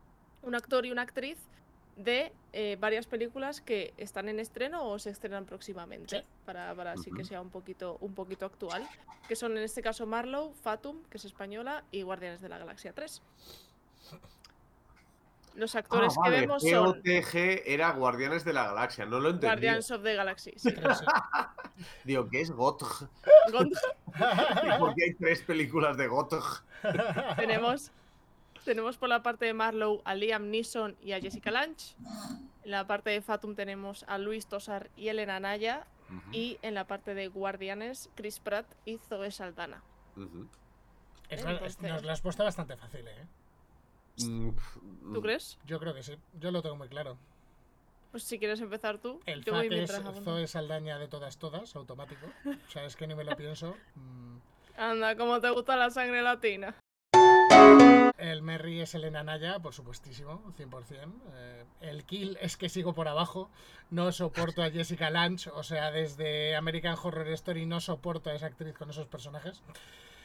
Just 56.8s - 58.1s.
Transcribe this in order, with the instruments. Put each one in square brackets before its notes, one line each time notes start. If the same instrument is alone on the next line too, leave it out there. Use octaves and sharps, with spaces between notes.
[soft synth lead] F#4 [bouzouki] A5
[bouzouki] G#3 E4 F#4 [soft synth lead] C#4
[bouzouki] B3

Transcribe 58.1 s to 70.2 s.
El Merry es Elena Naya, por supuestísimo, 100%. Eh, el Kill es que sigo por abajo. No soporto a Jessica Lange. O sea, desde American Horror Story no soporto a esa actriz con esos personajes.